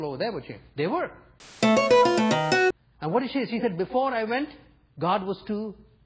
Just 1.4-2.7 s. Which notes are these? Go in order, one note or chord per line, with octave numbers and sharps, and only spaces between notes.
A3
C#5
B4
F4
A3
D#3
F#4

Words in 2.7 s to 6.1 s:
And what did she say? She said, Before I went, God was too